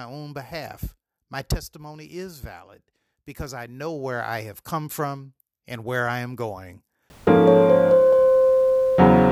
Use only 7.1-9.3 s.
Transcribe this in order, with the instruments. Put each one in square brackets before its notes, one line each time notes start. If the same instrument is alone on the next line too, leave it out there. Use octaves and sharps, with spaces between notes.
[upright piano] G#2 F3 A#3 C#4 [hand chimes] A4
[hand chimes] C#5
C5
C5
C5
[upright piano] E2 C#3 F#3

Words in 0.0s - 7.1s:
own behalf, my testimony is valid because I know where I have come from and where I am going.